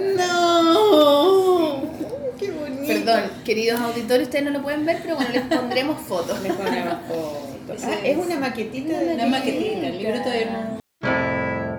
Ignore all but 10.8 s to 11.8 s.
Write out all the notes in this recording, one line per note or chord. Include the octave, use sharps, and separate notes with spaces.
C2 F2 A2 E4